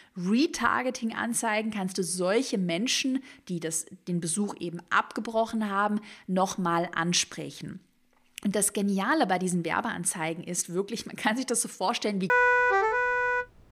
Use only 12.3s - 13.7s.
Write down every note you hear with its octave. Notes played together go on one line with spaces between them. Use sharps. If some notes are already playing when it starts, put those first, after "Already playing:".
Already playing: B4
G4
A4
B4